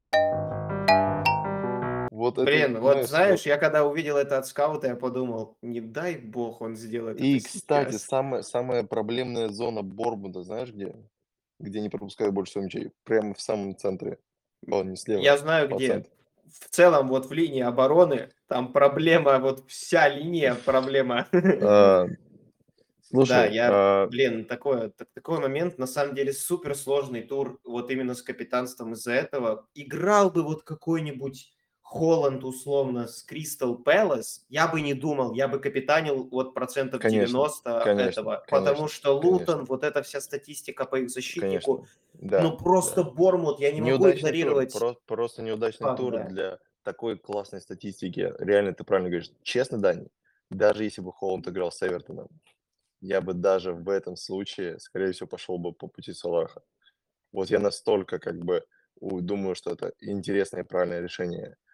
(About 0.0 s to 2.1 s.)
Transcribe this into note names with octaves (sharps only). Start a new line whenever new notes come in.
G2 D#5 G5
G#1
G#1
G3
G2 E5 G#5
G#1
G#1 G5 A#5
G3
B2
B1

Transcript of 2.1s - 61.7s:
Вот это, Блин, вот знаешь, знаешь, я когда увидел это от скаута, я подумал, не дай бог он сделает И, это кстати, сейчас. самая, самая проблемная зона Бормуда, знаешь где? Где не пропускают больше всего мячей. Прямо в самом центре. О, не слева, Я знаю где. центру. В целом, вот в линии обороны, там проблема, вот вся линия проблема. А, Да, слушай, я, а, блин, такой, так- такой момент, на самом деле, супер сложный тур, вот именно с капитанством из-за этого. Играл бы вот какой-нибудь Холланд, условно, с Кристал Пэлас, я бы не думал, я бы капитанил вот процентов Конечно, 90 конечно, этого, потому конечно, что Лутон, конечно. вот эта вся статистика по их защитнику, конечно. Да, ну просто да. Бормут, я не могу Неудачный тур, игнорировать. про- просто неудачный факт, тур да. для такой классной статистики. Реально, ты правильно говоришь. Честно, Дани, даже если бы Холланд играл с Эвертоном, я бы даже в этом случае, скорее всего, пошел бы по пути Салаха. Вот я настолько как бы думаю, что это интересное и правильное решение.